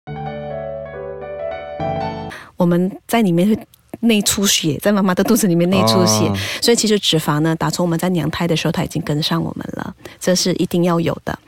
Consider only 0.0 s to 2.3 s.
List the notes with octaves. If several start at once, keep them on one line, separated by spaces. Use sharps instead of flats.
D2 D3 A3 F#5
G5
D5 F#5
C#5 E5
C#5
G4 B4
D5 F#5
E5
D5 F#5
F#1 F#2 E3 A3 E5 G5
G5
F#5 A5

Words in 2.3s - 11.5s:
我们在里面会。内出血，在妈妈的肚子里面内出血，哦。所以其实脂肪呢，打从我们在娘胎的时候，它已经跟上我们了，这是一定要有的。